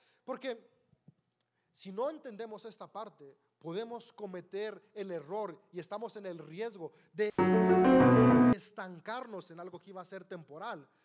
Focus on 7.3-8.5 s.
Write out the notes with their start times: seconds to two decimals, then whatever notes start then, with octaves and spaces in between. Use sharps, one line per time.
7.38 F#3
7.53 A3
7.69 F#4
7.84 C4
8.00 B2
8.16 A3
8.30 B2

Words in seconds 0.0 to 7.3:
Porque si no entendemos esta parte, podemos cometer el error y estamos en el riesgo de